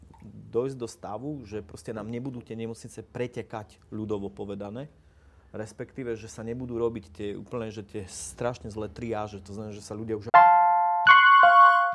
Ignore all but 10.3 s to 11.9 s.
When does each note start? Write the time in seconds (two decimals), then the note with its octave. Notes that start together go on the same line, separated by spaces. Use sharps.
10.34 F5 A5 C6
11.07 C6 C#6 F#6
11.43 F5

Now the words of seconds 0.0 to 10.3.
dojsť do stavu, že proste nám nebudú tie nemocnice pretekať, ľudovo povedané, respektíve, že sa nebudú robiť tie úplne, že tie strašne zlé triáže, to znamená, že sa ľudia už